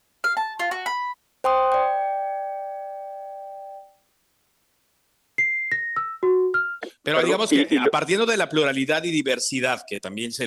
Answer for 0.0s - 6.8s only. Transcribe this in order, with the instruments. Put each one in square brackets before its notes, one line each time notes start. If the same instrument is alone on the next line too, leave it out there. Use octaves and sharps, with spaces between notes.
[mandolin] F5
A5
F4
F#4
B5
[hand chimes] C5 G5 C6 D#6
D5 G5
[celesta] C7
A#6
E6
F#4
F6